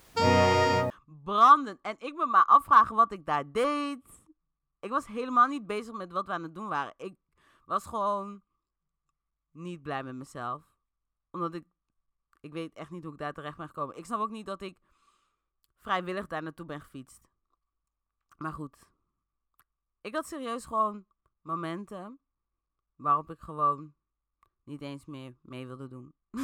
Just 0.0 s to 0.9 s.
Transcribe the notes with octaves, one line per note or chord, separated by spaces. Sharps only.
F#2 B2 A#4 D#5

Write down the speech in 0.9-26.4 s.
Branden. En ik me maar afvragen wat ik daar deed. Ik was helemaal niet bezig met wat we aan het doen waren. Ik was gewoon niet blij met mezelf. Omdat ik... Ik weet echt niet hoe ik daar terecht ben gekomen. Ik snap ook niet dat ik vrijwillig daar naartoe ben gefietst. Maar goed. Ik had serieus gewoon momenten waarop ik gewoon niet eens meer mee wilde doen.